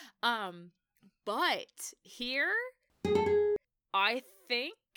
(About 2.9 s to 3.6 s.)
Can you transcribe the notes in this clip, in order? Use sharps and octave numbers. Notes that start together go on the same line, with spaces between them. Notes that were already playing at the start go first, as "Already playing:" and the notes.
G#4
A4
G#4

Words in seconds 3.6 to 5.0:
I think